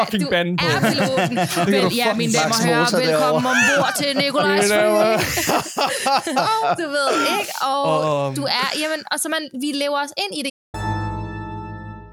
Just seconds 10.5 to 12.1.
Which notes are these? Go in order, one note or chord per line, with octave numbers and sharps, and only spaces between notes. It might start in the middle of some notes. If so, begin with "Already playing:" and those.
A1 G#2 A5 E6